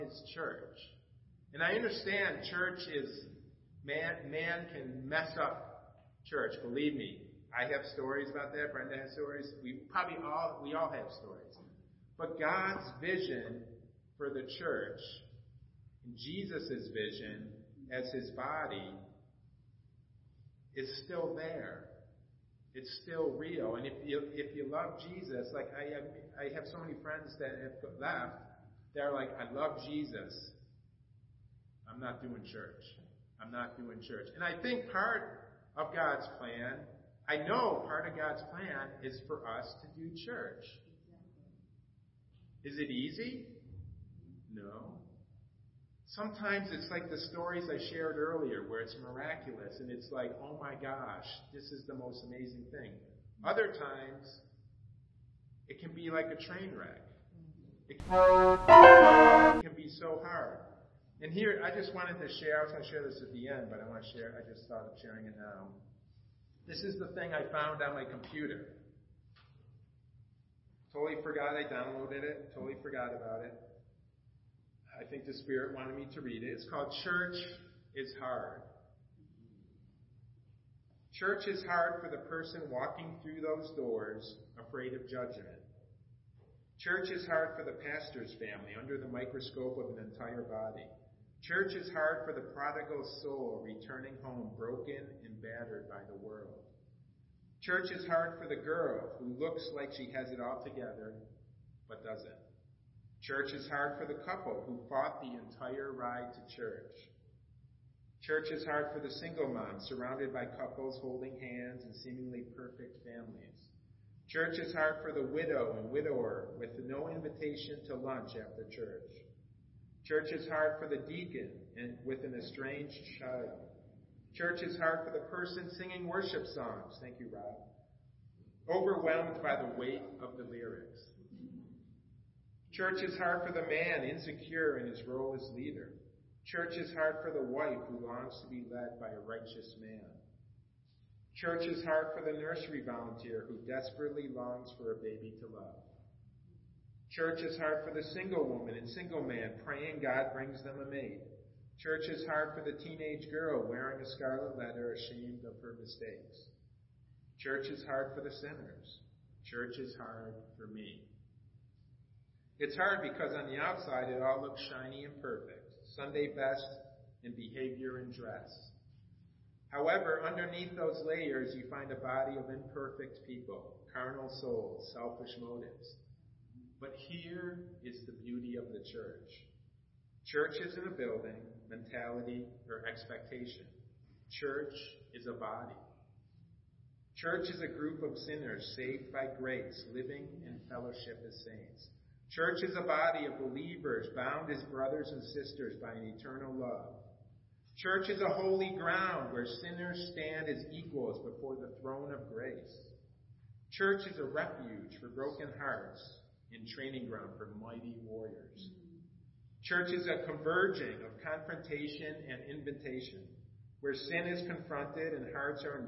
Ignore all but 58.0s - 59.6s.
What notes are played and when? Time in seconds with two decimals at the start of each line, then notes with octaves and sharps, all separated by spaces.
58.10 F#3
58.68 F4 E5 A#5 B5
58.82 C5 F#5
59.01 A#3 D#4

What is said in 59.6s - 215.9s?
can be so hard. And here, I just wanted to share, I was going to share this at the end, but I want to share, I just thought of sharing it now. This is the thing I found on my computer. Totally forgot I downloaded it, totally forgot about it. I think the Spirit wanted me to read it. It's called Church is Hard. Church is hard for the person walking through those doors, afraid of judgment. Church is hard for the pastor's family under the microscope of an entire body. Church is hard for the prodigal soul returning home broken and battered by the world. Church is hard for the girl who looks like she has it all together, but doesn't. Church is hard for the couple who fought the entire ride to church. Church is hard for the single mom surrounded by couples holding hands and seemingly perfect families. Church is hard for the widow and widower with no invitation to lunch after church. Church is hard for the deacon and with an estranged child. Church is hard for the person singing worship songs. Thank you, Rob. Overwhelmed by the weight of the lyrics. Church is hard for the man insecure in his role as leader. Church is hard for the wife who longs to be led by a righteous man. Church is hard for the nursery volunteer who desperately longs for a baby to love. Church is hard for the single woman and single man praying God brings them a mate. Church is hard for the teenage girl wearing a scarlet letter ashamed of her mistakes. Church is hard for the sinners. Church is hard for me. It's hard because on the outside it all looks shiny and perfect. Sunday best in behavior and dress. However, underneath those layers you find a body of imperfect people, carnal souls, selfish motives. But here is the beauty of the church. Church isn't a building, mentality, or expectation. Church is a body. Church is a group of sinners saved by grace, living in fellowship as saints. Church is a body of believers bound as brothers and sisters by an eternal love. Church is a holy ground where sinners stand as equals before the throne of grace. Church is a refuge for broken hearts and training ground for mighty warriors. Church is a converging of confrontation and invitation, where sin is confronted and hearts are